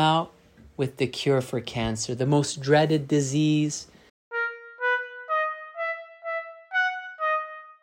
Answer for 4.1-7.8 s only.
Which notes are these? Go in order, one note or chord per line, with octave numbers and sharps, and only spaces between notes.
A#4
B4
D#5
E5
E5
F#5
D#5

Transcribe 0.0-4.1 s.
out with the cure for cancer, the most dreaded disease,